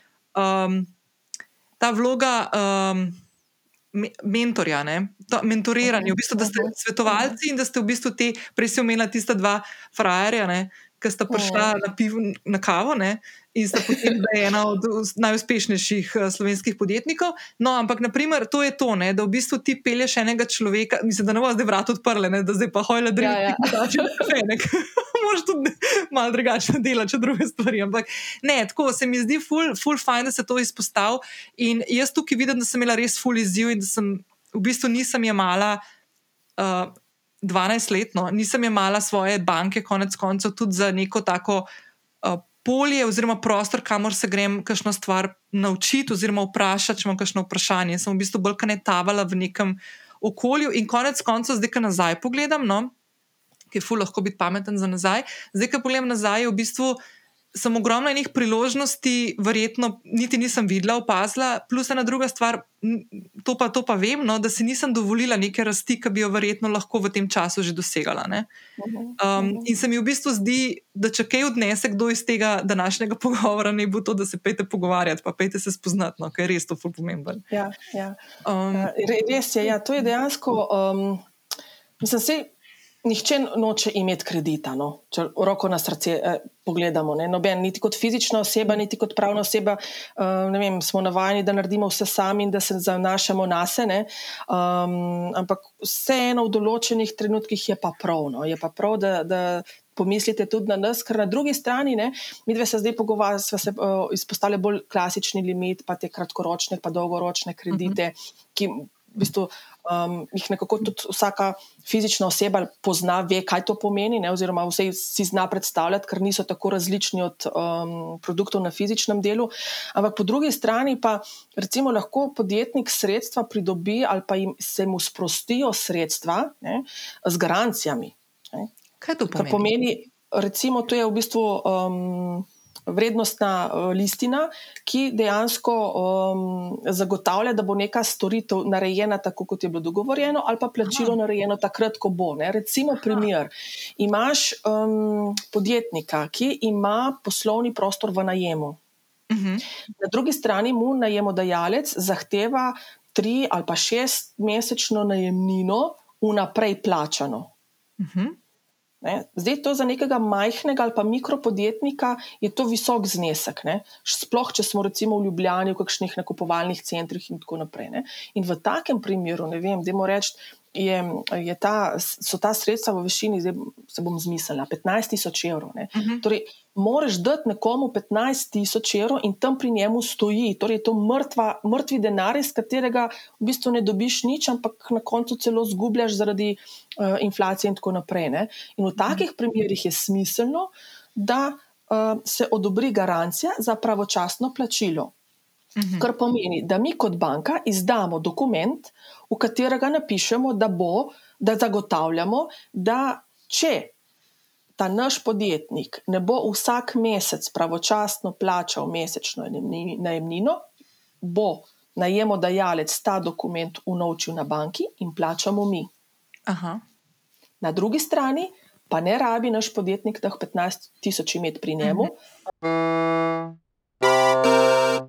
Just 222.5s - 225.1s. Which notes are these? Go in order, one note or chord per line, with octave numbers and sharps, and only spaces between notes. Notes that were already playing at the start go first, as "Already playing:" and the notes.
E3
C3 G4 B5
C4 A#4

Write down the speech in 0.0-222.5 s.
um, ta vloga um, mentorja, mentoriranja. V bistvu, da ste svetovalci in da ste v bistvu te, prej si omenila tista dva frajerja, ki sta prišla na, pivo, na kavo. Ne? In sta potem ena od najuspešnejših uh, slovenskih podjetnikov. No, ampak, naprimer, to je to, ne, da v bistvu ti pelješ enega človeka, mislim, da ne bo zdaj vrat odprle, ne, da zdaj pa hojle drži. Ja, ja. Možeš tudi malo drugače delati, če druge stvari. Ampak ne, tako se mi zdi, ful, ful fajn, da se to izpostavi. In jaz tukaj vidim, da sem imela res ful izziv in da sem v bistvu nisem jemala. Uh, 12 let, no, nisem imela svoje banke, konec koncev, tudi za neko tako uh, polje oziroma prostor, kamor se grem kakšno stvar naučiti oziroma vprašati, če imam kakšno vprašanje. Sem v bistvu bolj kaj ne tavala v nekem okolju in konec koncev, zdaj, ko nazaj pogledam, no, ki je fu lahko biti pameten za nazaj, zdaj, ko pogledam nazaj, je v bistvu sem ogromno enih priložnosti, verjetno niti nisem videla, opazila, plus ena druga stvar, to pa, to pa vem, no, da si nisem dovolila neke rasti, ki bi jo verjetno lahko v tem času že dosegala. Mhm, um, mhm. in se mi v bistvu zdi, da če kaj odnese kdo iz tega današnjega pogovora, ne bo to, da se pejte pogovarjati, pa pejte se spoznati, no, ker je res to pomemben. Ja, ja. Um, uh, res je, ja, to je dejansko. Um, mislim, se, Nihče noče imeti kredita, no? če roko na srce eh, pogledamo. Ne? Noben, niti kot fizična oseba, niti kot pravna oseba, eh, vem, smo navajeni, da naredimo vse sami in da se zanašamo na sebe. Um, ampak vseeno v določenih trenutkih je pa prav. No? Je pa prav, da, da pomislite tudi na nas, ker na drugi strani, ne, mi dve se zdaj pogovarjamo, smo se uh, izpostavili bolj klasični limit, pa te kratkoročne, pa dolgoročne kredite, uh -huh. ki v bistvu um, jih nekako tudi vsaka fizična oseba pozna, ve, kaj to pomeni, ne, oziroma vse si zna predstavljati, ker niso tako različni od um, produktov na fizičnem delu. Ampak po drugi strani pa recimo lahko podjetnik sredstva pridobi ali pa jim se mu sprostijo sredstva ne, z garancijami. Ne. Kaj to pomeni? To pomeni, recimo, to je v bistvu. Um, vrednostna uh, listina, ki dejansko um, zagotavlja, da bo neka storitev narejena tako, kot je bilo dogovorjeno, ali pa plačilo Aha. narejeno takrat, ko bo. Ne. Recimo, Aha. primer. Imaš um, podjetnika, ki ima poslovni prostor v najemu. Uh mhm. -huh. Na drugi strani mu najemodajalec zahteva tri ali pa šest mesečno najemnino vnaprej plačano. Uh mhm. -huh. Ne? Zdaj, to za nekega majhnega ali pa mikropodjetnika je to visok znesek. Ne? Sploh, če smo recimo v Ljubljani, v kakšnih nakupovalnih centrih in tako naprej. Ne? In v takem primeru, ne vem, da moramo reči, je, je ta, so ta sredstva v višini, zdaj se bom zmislila, 15 tisoč evrov. Uh mhm. -huh. torej, moraš dati nekomu 15 tisoč evrov in tam pri njemu stoji. Torej, je to mrtva, mrtvi denar, iz katerega v bistvu ne dobiš nič, ampak na koncu celo zgubljaš zaradi uh, inflacije in tako naprej. Ne? In v takih primerih je smiselno, da uh, se odobri garancija za pravočasno plačilo. Uhum. Kar pomeni, da mi kot banka izdamo dokument, v katerega napišemo, da, bo, da zagotavljamo, da če ta naš podjetnik ne bo vsak mesec pravočasno plačal mesečno najemnino, bo najemodajalec ta dokument unovčil na banki in plačamo mi. Aha. Na drugi strani pa ne rabi naš podjetnik teh 15 tisoč imeti pri njemu, uh mhm. -huh.